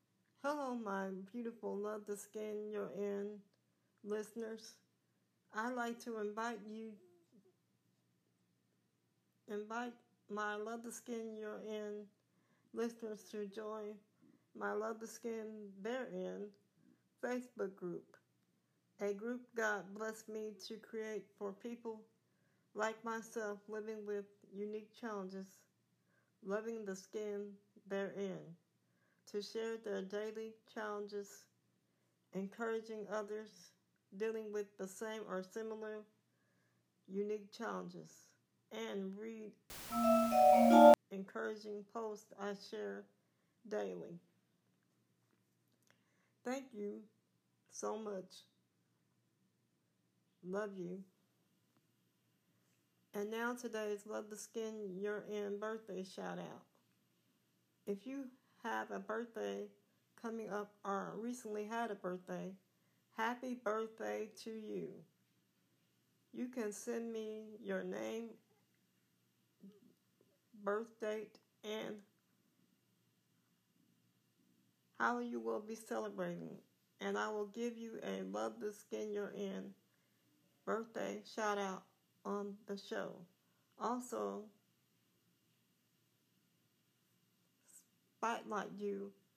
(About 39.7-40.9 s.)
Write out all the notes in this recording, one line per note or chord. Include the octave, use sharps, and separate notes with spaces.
A#3 F5 E6
E5
D5 D#5 F#5
A#3 C#5 F5
D#4 F4 D5 F5 G#5 A5